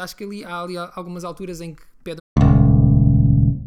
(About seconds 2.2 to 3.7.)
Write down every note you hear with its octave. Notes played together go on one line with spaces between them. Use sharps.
D#1 C#2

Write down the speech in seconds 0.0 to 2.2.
acho que ali, há ali algumas alturas em que pede